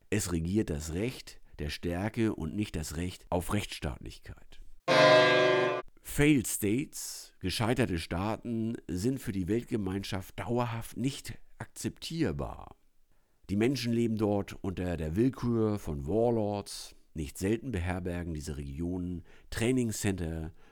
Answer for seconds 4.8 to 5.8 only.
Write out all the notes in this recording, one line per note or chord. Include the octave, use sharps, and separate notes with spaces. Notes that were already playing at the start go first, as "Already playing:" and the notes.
B2 D3 F3